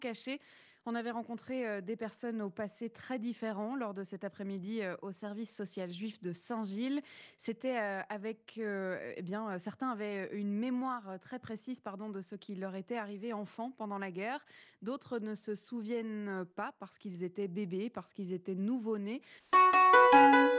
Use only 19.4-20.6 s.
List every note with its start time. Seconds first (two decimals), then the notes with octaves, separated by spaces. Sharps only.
19.53 F#4
19.73 F#4
19.93 B4
20.12 C#4
20.33 B4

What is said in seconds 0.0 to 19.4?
cachés on avait rencontré euh, des personnes au passé très différent lors de cet après-midi euh, au service social juif de Saint-Gilles. C'était euh, avec, eh bien, certains avaient une mémoire très précise, pardon, de ce qui leur était arrivé enfant pendant la guerre. D'autres ne se souviennent pas parce qu'ils étaient bébés, parce qu'ils étaient nouveau-nés.